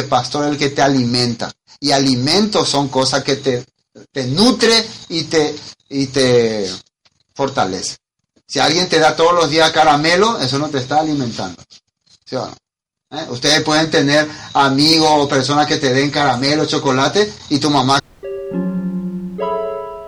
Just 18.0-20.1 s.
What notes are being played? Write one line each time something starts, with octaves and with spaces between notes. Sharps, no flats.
G4 C#5
F3 F#3 C#4 F4
G#4 A4 C#5 E5 B5 E6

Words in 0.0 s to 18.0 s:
pastor es el que te alimenta. Y alimentos son cosas que te te nutre y te, y te. Si alguien te da todos los días caramelo, eso no te está alimentando. ¿Sí o no? ¿Eh? Ustedes pueden tener amigos o personas que te den caramelo, chocolate, y tu mamá